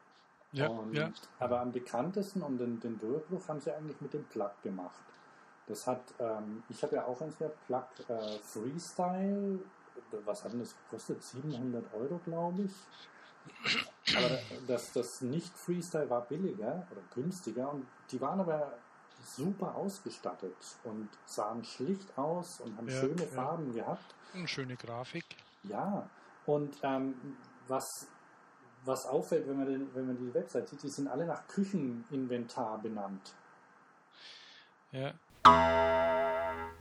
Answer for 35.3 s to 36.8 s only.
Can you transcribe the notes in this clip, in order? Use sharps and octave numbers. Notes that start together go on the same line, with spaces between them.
E2 E5 B5 C#6 D#6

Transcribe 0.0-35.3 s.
Ja, und, ja. Aber am bekanntesten und den, den Durchbruch haben sie eigentlich mit dem Plug gemacht. Das hat, ähm, ich habe ja auch eins gehabt, Plug äh, Freestyle. Was hat denn das gekostet? 700 Euro, glaube ich. Aber das, das nicht Freestyle war billiger oder günstiger und die waren aber super ausgestattet und sahen schlicht aus und haben Ja, schöne ja. Farben gehabt. Eine schöne Grafik. Ja, und ähm, was, was auffällt, wenn man, den, wenn man die Website sieht, die sind alle nach Kücheninventar benannt. Ja,